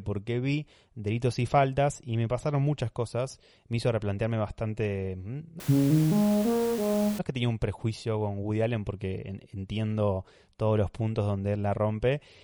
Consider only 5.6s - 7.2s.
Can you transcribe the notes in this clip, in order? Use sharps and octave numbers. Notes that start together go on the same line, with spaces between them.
C#3
D#3
G#3
A#3
G#3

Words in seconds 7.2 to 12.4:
es que tenía un prejuicio con Woody Allen porque en, entiendo todos los puntos donde él la rompe,